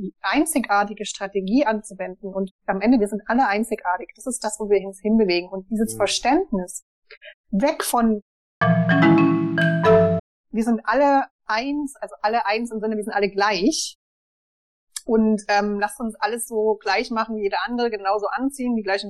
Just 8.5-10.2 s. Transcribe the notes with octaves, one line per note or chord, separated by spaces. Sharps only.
A#2 E3 F3
E3 F#3 C#4
D#3 G#3 C#4 E4
C#4
E3 G6
G2 F3 A4 E5 E6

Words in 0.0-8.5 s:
einzigartige Strategie anzuwenden. Und am Ende, wir sind alle einzigartig. Das ist das, wo wir uns hinbewegen. Und dieses mhm. Verständnis, weg von,